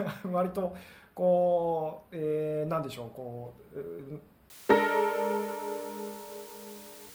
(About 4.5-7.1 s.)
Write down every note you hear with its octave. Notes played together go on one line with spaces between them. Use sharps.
G#3 D4 A4 A#4 A#6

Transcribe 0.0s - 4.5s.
割とこう、えー、なんでしょうこう